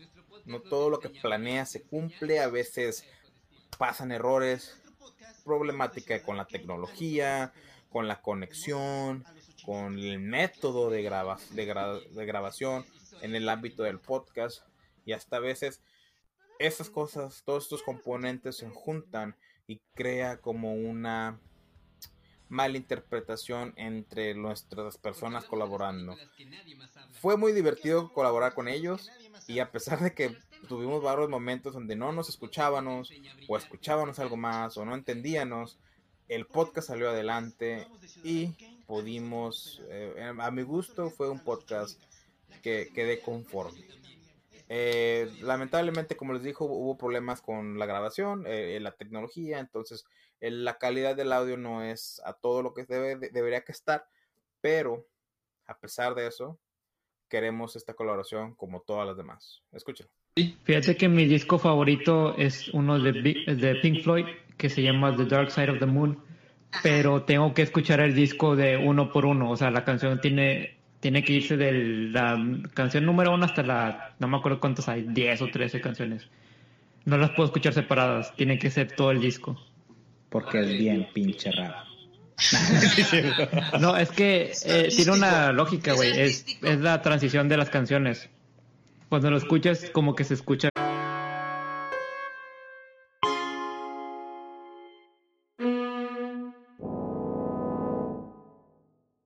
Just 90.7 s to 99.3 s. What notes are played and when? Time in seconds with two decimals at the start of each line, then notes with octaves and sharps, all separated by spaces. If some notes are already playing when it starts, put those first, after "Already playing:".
90.76 D3 E4 F#4 C#5 C#6
91.92 C5
93.23 C#4 F4 G#4 C6
95.59 B3
96.81 A1 F#2 D#3 G#3 A3 B3